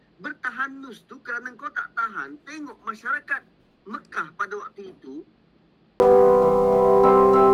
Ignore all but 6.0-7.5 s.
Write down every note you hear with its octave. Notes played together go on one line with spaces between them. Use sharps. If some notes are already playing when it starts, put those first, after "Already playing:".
Already playing: E3 G3 B3
C3
E3
C3
G3 C4
C3 C4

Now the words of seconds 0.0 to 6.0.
bertahan nus tu kerana engkau tak tahan tengok masyarakat Mekah pada waktu itu